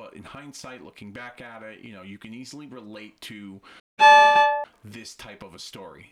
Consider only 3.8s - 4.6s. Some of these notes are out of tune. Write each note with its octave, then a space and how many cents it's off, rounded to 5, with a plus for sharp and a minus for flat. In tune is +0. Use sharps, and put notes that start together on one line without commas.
D5 +0 A5 -25